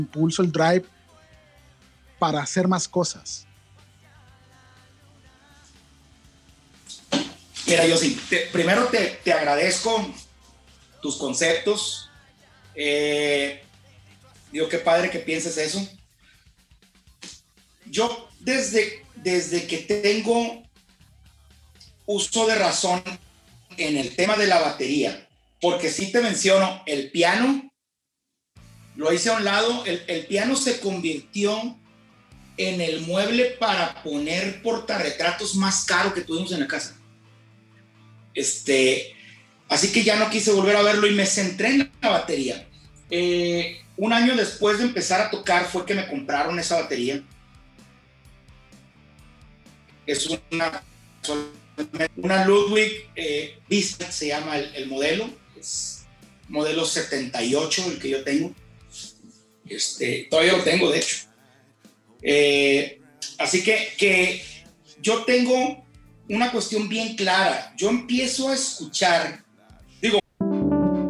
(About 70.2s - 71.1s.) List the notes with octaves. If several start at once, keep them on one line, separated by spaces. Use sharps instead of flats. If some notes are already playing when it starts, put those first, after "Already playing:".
G3 E4
D4
D2 C#4
D4
F#3 D4